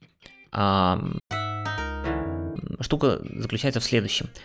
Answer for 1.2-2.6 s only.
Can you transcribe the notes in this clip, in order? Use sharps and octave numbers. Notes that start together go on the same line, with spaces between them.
G#2 E5 F#5
D#4
C#2 A#4
D3 E3 C#4
F2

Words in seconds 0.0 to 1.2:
э,